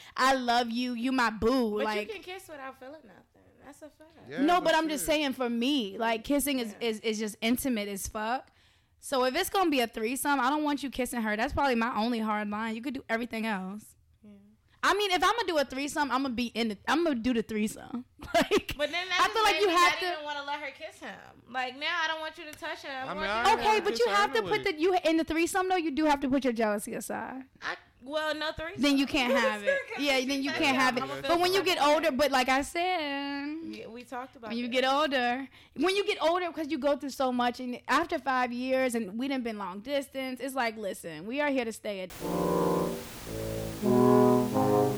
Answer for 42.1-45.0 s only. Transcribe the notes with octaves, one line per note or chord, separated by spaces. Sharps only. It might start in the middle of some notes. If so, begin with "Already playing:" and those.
D#2 F3 A#3 D4 B4
A1
B2 G#3
G#2 C3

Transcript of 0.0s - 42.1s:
I love you. You my boo. But like you can kiss without feeling nothing. That's a fact. Yeah, no, but but I'm just saying for me, like kissing is, is is just intimate as fuck. So if it's gonna be a threesome, I don't want you kissing her. That's probably my only hard line. You could do everything else. Yeah. I mean, if I'm gonna do a threesome, I'm gonna be in. The, I'm gonna do the threesome. Like, But then I feel like you have to. I didn't to. want to let her kiss him. Like now, I don't want you to touch him. I, mean, I to- Okay, wanna but you have to put the you in the threesome though. You do have to put your jealousy aside. I, well, no three. Then you can't have it. Yeah, then you can't have it. But when you get older, but like I said, we talked about when you get older, when you get older, because you go through so much, and after five years, and we didn't been long distance, it's like, listen, we are here to stay at